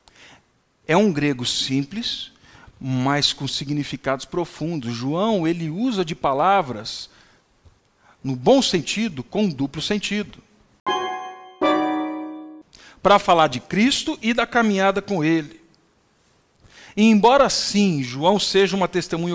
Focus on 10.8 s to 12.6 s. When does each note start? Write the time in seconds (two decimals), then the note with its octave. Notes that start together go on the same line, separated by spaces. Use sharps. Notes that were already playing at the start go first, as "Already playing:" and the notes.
10.87 F#4 G#5 C6
11.61 D#4 F#4 C#5 D5 B5 D6